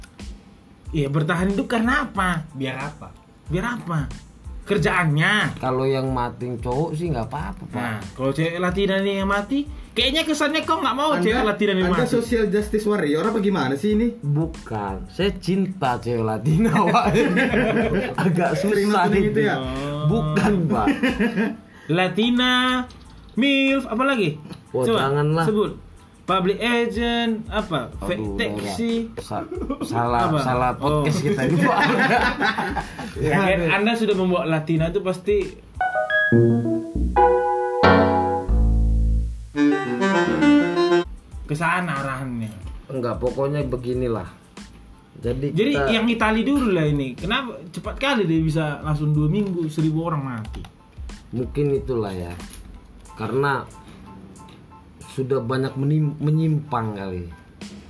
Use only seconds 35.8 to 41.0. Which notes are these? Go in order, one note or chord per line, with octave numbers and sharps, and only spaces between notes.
F#5
D#5
G#6
A#2
A#3
E4
B1
F#4 B4 G#5
F#2 A3 A#4
A1
D3
G4
B2
G3
F3
D#2
D4
F3
F4
F3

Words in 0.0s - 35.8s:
Iya bertahan hidup karena apa Biar apa? biar apa kerjaannya Kalau yang mati cowok sih nggak apa-apa pak. nah kalau cewek Latina nih yang mati kayaknya kesannya kok nggak mau cewek Latina nih Anda social justice warrior apa gimana sih ini? Bukan, saya cinta cewek Latina pak. Agak Sering susah nih. gitu ya? Bukan pak. Latina milf apa lagi Oh, janganlah. sebut public agent apa fake Aduh, taxi. Sa- salah Apa? salah podcast Oh. kita ini pak. ya, anda sudah membawa Latina itu pasti